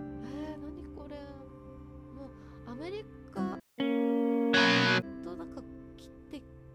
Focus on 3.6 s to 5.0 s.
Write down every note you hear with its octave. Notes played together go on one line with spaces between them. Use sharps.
A#3 C#4
B2 F#3